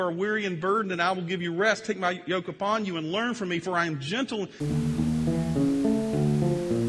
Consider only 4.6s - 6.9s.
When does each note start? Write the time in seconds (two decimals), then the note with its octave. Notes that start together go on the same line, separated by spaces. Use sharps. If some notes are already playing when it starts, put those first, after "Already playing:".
Already playing: D3
4.70 D#2
4.98 D#2
5.27 E3
5.56 C#3
5.84 A3
6.13 D2
6.42 F3
6.71 A#2